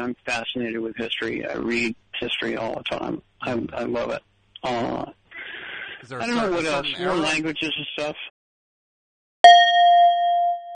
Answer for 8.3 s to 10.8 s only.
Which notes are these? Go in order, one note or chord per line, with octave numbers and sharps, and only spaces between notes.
F5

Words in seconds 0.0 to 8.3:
I'm fascinated with history. I read history all the time. I, I love it. Uh, Is there a I don't know what else. certain More era? languages and stuff.